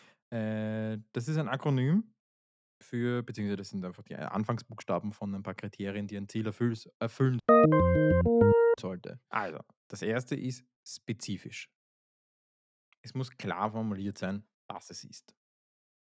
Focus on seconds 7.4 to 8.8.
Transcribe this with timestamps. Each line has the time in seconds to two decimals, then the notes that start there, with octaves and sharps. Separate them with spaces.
7.49 A#3 D#5
7.64 D#3
7.72 C5
7.80 F2
7.95 D#3
8.11 F2
8.26 A#3
8.41 G#2 A#4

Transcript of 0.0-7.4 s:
Äh, das ist ein Akronym für beziehungsweise das sind einfach die Anfangsbuchstaben von ein paar Kriterien, die ein Ziel erfüllen